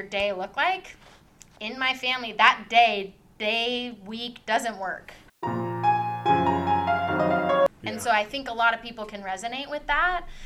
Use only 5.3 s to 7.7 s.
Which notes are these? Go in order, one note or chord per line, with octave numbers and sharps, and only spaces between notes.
A#2 F3 A#5
G#5
F#2 C#3 F3 G#5
A#5
G#5
F5
F2 D#3 F#3 F5
D#5
F5
C#5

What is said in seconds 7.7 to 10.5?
Yeah. And so I think a lot of people can resonate with that